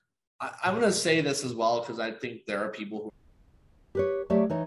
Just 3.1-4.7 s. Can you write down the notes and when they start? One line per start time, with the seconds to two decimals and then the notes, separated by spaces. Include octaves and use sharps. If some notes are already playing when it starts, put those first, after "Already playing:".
3.95 G4 B4 C#5
4.30 F#3 A3 G4 C#5 D5
4.50 E3 D#4 C#5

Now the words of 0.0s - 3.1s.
I, I'm going to say this as well because I think there are people who